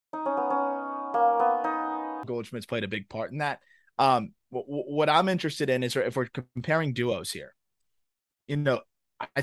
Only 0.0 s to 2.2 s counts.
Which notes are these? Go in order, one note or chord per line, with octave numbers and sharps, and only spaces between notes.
D#4
C#4
B3
C#4
A#3
B3
D#4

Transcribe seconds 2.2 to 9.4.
Goldschmidt's played a big part in that. Um, what I'm interested in is if we're comparing duos here, you know, I